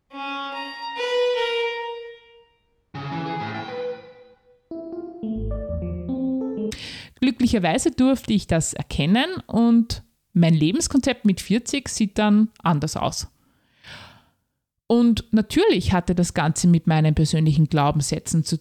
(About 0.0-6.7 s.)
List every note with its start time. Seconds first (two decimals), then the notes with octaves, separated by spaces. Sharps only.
0.12 C#4
0.54 A#5
0.97 B4
1.35 A#4
2.95 C#3
3.12 E3
3.26 G#4
3.41 A2
3.55 G5
3.68 B4
4.71 E4
4.92 F4
5.23 A3
5.36 G#1
5.51 D5
5.69 E2
5.82 F3
6.09 C4
6.41 A4
6.57 G#3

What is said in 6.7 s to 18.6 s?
Glücklicherweise durfte ich das erkennen und mein Lebenskonzept mit 40 sieht dann anders aus. Und natürlich hatte das Ganze mit meinen persönlichen Glaubenssätzen zu